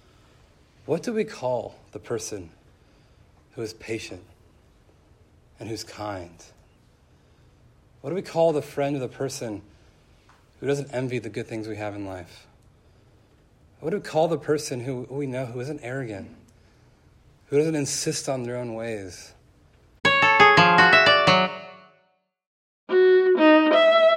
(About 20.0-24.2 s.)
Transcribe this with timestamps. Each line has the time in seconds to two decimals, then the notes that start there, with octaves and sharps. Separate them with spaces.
20.05 C#5
20.22 A4
20.40 G#4
20.57 F3
20.78 F#4
20.93 E5
21.06 D5
21.27 F#3
22.89 F#4
23.38 D#4
23.74 E5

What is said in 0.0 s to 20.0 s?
What do we call the person who is patient and who's kind? What do we call the friend or the person who doesn't envy the good things we have in life? What do we call the person who we know who isn't arrogant, who doesn't insist on their own ways?